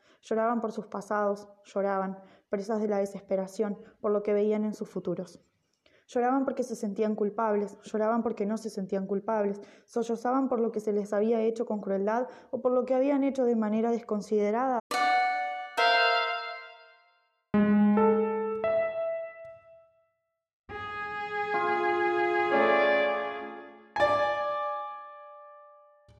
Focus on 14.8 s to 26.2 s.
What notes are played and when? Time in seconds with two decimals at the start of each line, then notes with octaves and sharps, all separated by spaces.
14.91 D5 F#5
15.77 A#4 C5 E5 F5
17.54 G#3
17.97 A4
18.64 E5
20.70 G#4
21.54 F4
22.52 A3 C#4 D5
23.96 D5 G#5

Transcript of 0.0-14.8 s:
lloraban por sus pasados, lloraban, presas de la desesperación, por lo que veían en sus futuros. Lloraban porque se sentían culpables, lloraban porque no se sentían culpables, sollozaban por lo que se les había hecho con crueldad o por lo que habían hecho de manera desconsiderada